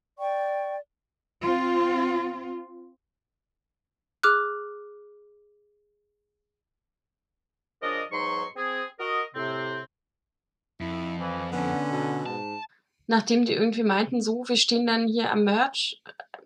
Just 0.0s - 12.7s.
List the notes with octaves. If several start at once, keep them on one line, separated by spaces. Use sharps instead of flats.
D5 G5 C#6
C4 F4
G#4 D6 F6 F#6
C#3 F3 D4 A#4 D5 D#5
G#2 B2 F#3 D#4 C6 C#6
C4 G#4
F#4 A#4 D#5
A2 C3 C4
F2 E4
E3 F3
D3 B3 C#4
B2
G#2 A5